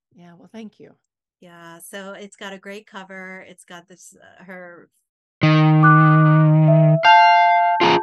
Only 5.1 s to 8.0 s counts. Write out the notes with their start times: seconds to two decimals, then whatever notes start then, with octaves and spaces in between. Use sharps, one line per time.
5.43 D#3
5.83 D6 F#6
6.68 E5
7.05 F5 A5 G6
7.81 F4 G#4 A#5